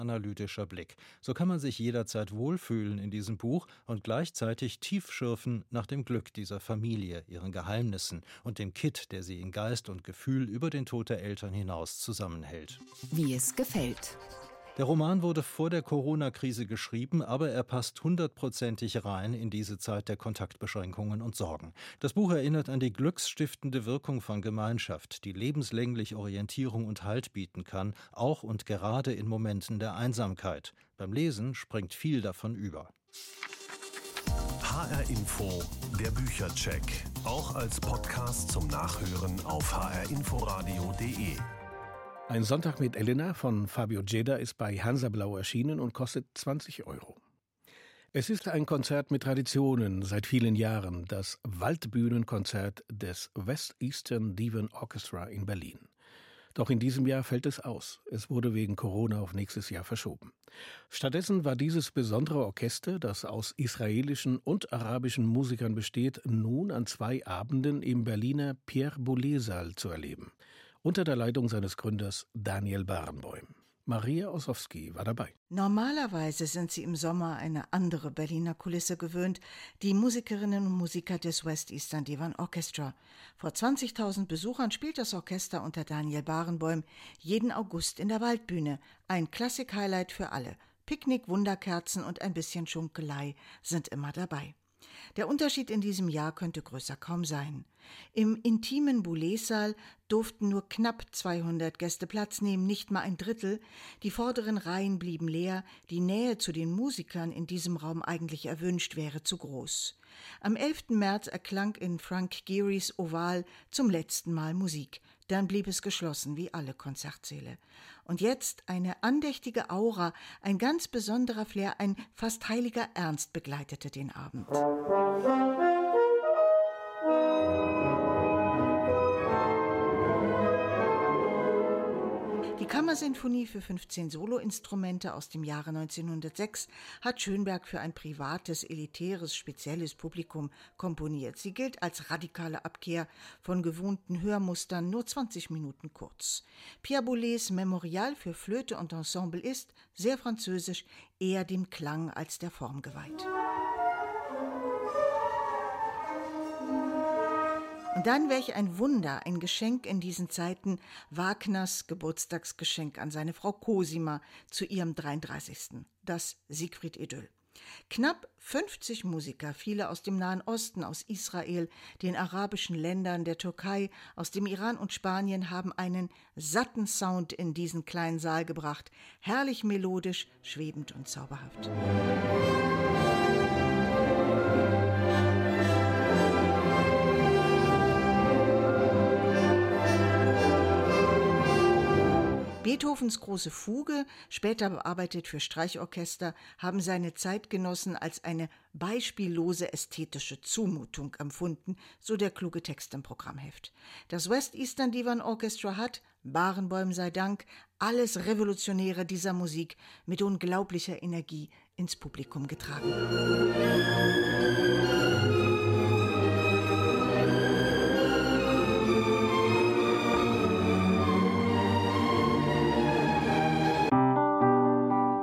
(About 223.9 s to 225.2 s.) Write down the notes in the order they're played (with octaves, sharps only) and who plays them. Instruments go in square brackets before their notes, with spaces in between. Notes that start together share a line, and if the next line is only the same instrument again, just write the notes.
[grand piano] C3 [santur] G3
[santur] D4
[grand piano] B2 [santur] G4
[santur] D4
G3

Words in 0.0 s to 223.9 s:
analytischer Blick. So kann man sich jederzeit wohlfühlen in diesem Buch und gleichzeitig tief schürfen nach dem Glück dieser Familie, ihren Geheimnissen und dem Kitt, der sie in Geist und Gefühl über den Tod der Eltern hinaus zusammenhält. Wie es gefällt. Der Roman wurde vor der Corona-Krise geschrieben, aber er passt hundertprozentig rein in diese Zeit der Kontaktbeschränkungen und Sorgen. Das Buch erinnert an die glücksstiftende Wirkung von Gemeinschaft, die lebenslänglich Orientierung und Halt bieten kann, auch und gerade in Momenten der Einsamkeit. Beim Lesen springt viel davon über. HR Info, der Büchercheck, auch als Podcast zum Nachhören auf hrinforadio.de. Ein Sonntag mit Elena von Fabio Jeda ist bei Hansa Blau erschienen und kostet 20 Euro. Es ist ein Konzert mit Traditionen seit vielen Jahren, das Waldbühnenkonzert des West Eastern Divan Orchestra in Berlin. Doch in diesem Jahr fällt es aus. Es wurde wegen Corona auf nächstes Jahr verschoben. Stattdessen war dieses besondere Orchester, das aus israelischen und arabischen Musikern besteht, nun an zwei Abenden im Berliner Pierre Boulez Saal zu erleben unter der Leitung seines Gründers Daniel Barenboim. Maria Ossowski war dabei. Normalerweise sind sie im Sommer eine andere Berliner Kulisse gewöhnt, die Musikerinnen und Musiker des West Eastern Divan Orchestra. Vor 20.000 Besuchern spielt das Orchester unter Daniel Barenboim jeden August in der Waldbühne. Ein Klassik-Highlight für alle. Picknick, Wunderkerzen und ein bisschen Schunkelei sind immer dabei. Der Unterschied in diesem Jahr könnte größer kaum sein. Im intimen Boulez-Saal durften nur knapp 200 Gäste Platz nehmen, nicht mal ein Drittel. Die vorderen Reihen blieben leer. Die Nähe zu den Musikern in diesem Raum eigentlich erwünscht wäre zu groß. Am 11. März erklang in Frank Gearys Oval zum letzten Mal Musik. Dann blieb es geschlossen, wie alle Konzertsäle. Und jetzt eine andächtige Aura, ein ganz besonderer Flair, ein fast heiliger Ernst begleitete den Abend. Kammersinfonie für 15 Soloinstrumente aus dem Jahre 1906 hat Schönberg für ein privates, elitäres, spezielles Publikum komponiert. Sie gilt als radikale Abkehr von gewohnten Hörmustern, nur 20 Minuten kurz. Pierre Boulez Memorial für Flöte und Ensemble ist, sehr französisch, eher dem Klang als der Form geweiht. Dann welch ein Wunder, ein Geschenk in diesen Zeiten, Wagners Geburtstagsgeschenk an seine Frau Cosima zu ihrem 33. Das Siegfried-Idyll. Knapp 50 Musiker, viele aus dem Nahen Osten, aus Israel, den arabischen Ländern, der Türkei, aus dem Iran und Spanien haben einen satten Sound in diesen kleinen Saal gebracht, herrlich melodisch, schwebend und zauberhaft. Beethovens große Fuge, später bearbeitet für Streichorchester, haben seine Zeitgenossen als eine beispiellose ästhetische Zumutung empfunden, so der kluge Text im Programmheft. Das West Eastern Divan Orchestra hat, Barenbäum sei Dank, alles Revolutionäre dieser Musik mit unglaublicher Energie ins Publikum getragen.